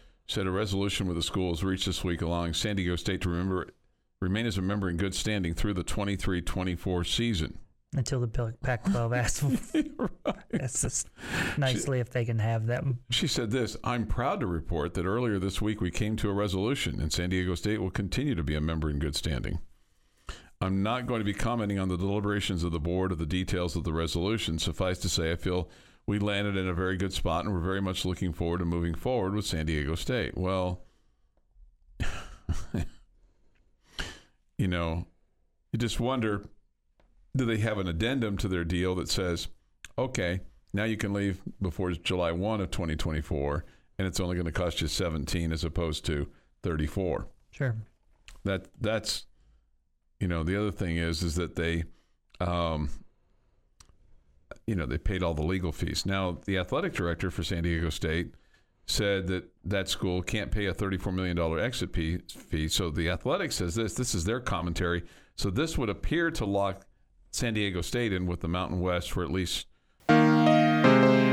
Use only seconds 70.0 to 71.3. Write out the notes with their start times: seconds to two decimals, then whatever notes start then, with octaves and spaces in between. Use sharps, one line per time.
70.09 D#3 A#3 F5
70.46 D#5
70.84 C3 G#3 C5
71.03 C5